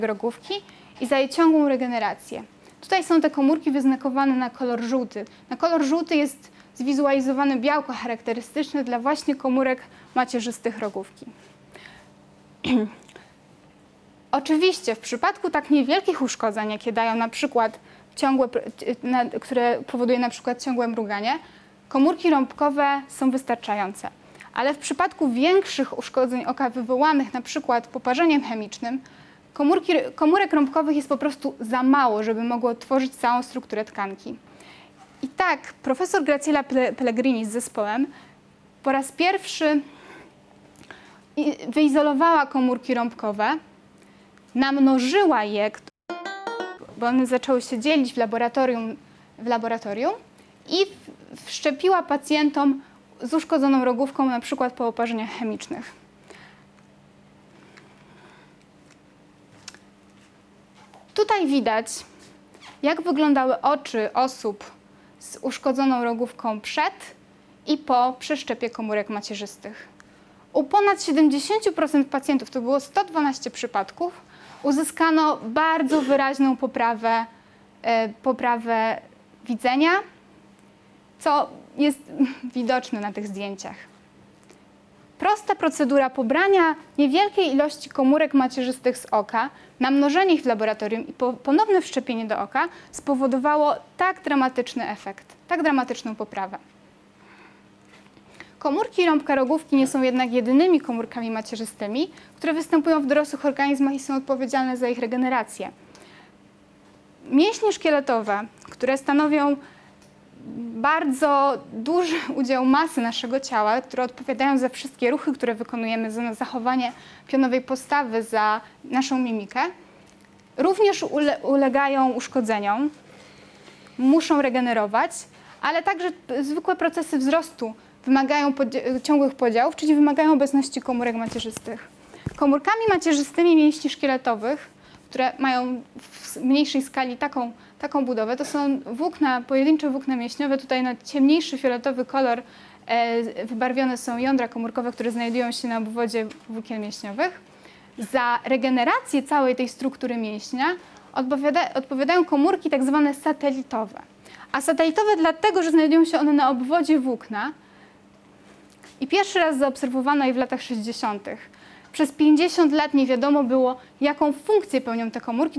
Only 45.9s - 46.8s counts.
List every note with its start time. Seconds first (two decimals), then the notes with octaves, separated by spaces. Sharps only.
46.09 F4
46.25 G4
46.47 A#4
46.60 F#4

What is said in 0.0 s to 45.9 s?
rogówki i za jej ciągłą regenerację. Tutaj są te komórki wyznakowane na kolor żółty. Na kolor żółty jest zwizualizowane białko charakterystyczne dla właśnie komórek macierzystych rogówki. Oczywiście w przypadku tak niewielkich uszkodzeń, jakie dają na przykład ciągłe, które powoduje na przykład ciągłe mruganie, komórki rąbkowe są wystarczające. Ale w przypadku większych uszkodzeń oka wywołanych na przykład poparzeniem chemicznym, komórki, komórek rąbkowych jest po prostu za mało, żeby mogło tworzyć całą strukturę tkanki. I tak profesor Graciela Pellegrini z zespołem po raz pierwszy wyizolowała komórki rąbkowe, namnożyła je,